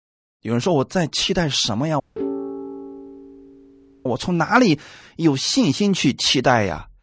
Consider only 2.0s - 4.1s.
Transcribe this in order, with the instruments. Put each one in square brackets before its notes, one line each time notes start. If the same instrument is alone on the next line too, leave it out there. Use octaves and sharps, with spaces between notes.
[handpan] C#4 G4 A4